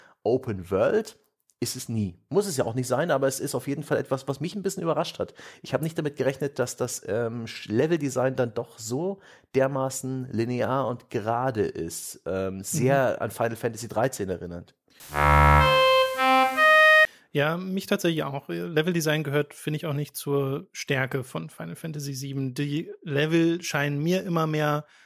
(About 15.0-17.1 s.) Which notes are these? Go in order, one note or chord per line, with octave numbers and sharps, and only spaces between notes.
D2
C5
C4
D#5